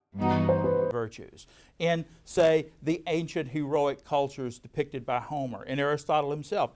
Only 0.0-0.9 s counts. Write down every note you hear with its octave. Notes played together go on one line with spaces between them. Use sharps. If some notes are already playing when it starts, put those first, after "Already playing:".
G2 E3 B3 D#4 F#4
C5
B4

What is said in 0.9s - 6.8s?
virtues. In, say, the ancient heroic cultures depicted by Homer, in Aristotle himself,